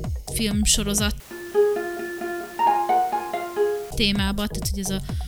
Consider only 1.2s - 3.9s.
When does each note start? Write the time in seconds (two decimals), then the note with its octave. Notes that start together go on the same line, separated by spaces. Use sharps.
1.31 F4
1.54 G#4
1.76 F4
1.99 F4
2.21 F4
2.43 F4
2.59 A#5
2.66 F4 G#5
2.89 A#4 F#5
3.12 F4 G#5
3.33 F4 F5
3.56 G#4